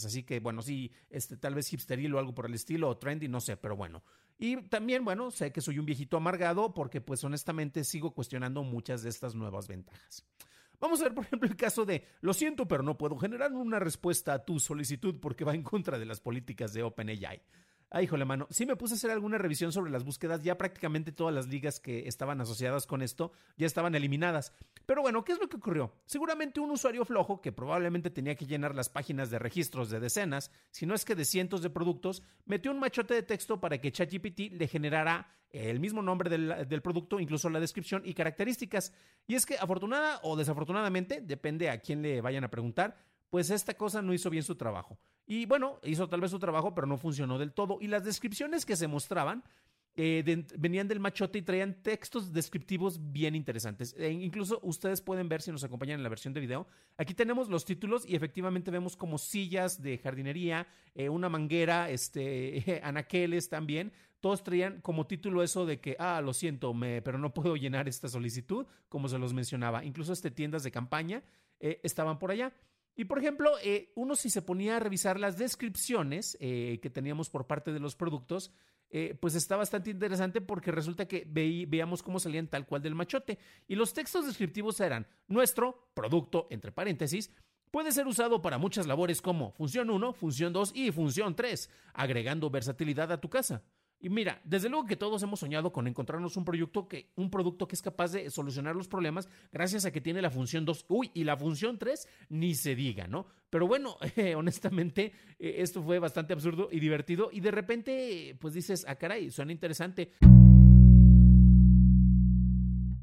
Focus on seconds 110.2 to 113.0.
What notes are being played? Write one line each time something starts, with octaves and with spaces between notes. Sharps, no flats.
B1 F#3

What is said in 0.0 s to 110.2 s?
Así que bueno, sí, este tal vez hipsteril o algo por el estilo o trendy, no sé, pero bueno. Y también bueno, sé que soy un viejito amargado porque pues honestamente sigo cuestionando muchas de estas nuevas ventajas. Vamos a ver, por ejemplo, el caso de, lo siento, pero no puedo generar una respuesta a tu solicitud porque va en contra de las políticas de OpenAI. Ay, híjole, mano. Sí me puse a hacer alguna revisión sobre las búsquedas. Ya prácticamente todas las ligas que estaban asociadas con esto ya estaban eliminadas. Pero bueno, ¿qué es lo que ocurrió? Seguramente un usuario flojo que probablemente tenía que llenar las páginas de registros de decenas, si no es que de cientos de productos, metió un machote de texto para que ChatGPT le generara el mismo nombre del, del, producto, incluso la descripción y características. Y es que afortunada o desafortunadamente, depende a quién le vayan a preguntar, pues esta cosa no hizo bien su trabajo. Y bueno, hizo tal vez su trabajo, pero no funcionó del todo. Y las descripciones que se mostraban eh, venían del machote y traían textos descriptivos bien interesantes. E incluso ustedes pueden ver si nos acompañan en la versión de video. Aquí tenemos los títulos y efectivamente vemos como sillas de jardinería, eh, una manguera, este, anaqueles también. Todos traían como título eso de que, ah, lo siento, me, pero no puedo llenar esta solicitud, como se los mencionaba. Incluso este, tiendas de campaña eh, estaban por allá. Y por ejemplo, eh, uno si se ponía a revisar las descripciones eh, que teníamos por parte de los productos, eh, pues está bastante interesante porque resulta que veíamos cómo salían tal cual del machote. Y los textos descriptivos eran nuestro producto, entre paréntesis, Puede ser usado para muchas labores como función 1, función 2 y función 3, agregando versatilidad a tu casa. Y mira, desde luego que todos hemos soñado con encontrarnos un producto que, un producto que es capaz de solucionar los problemas gracias a que tiene la función 2. Uy, y la función 3 ni se diga, ¿no? Pero bueno, eh, honestamente, eh, esto fue bastante absurdo y divertido. Y de repente, pues dices, ah, caray, suena interesante.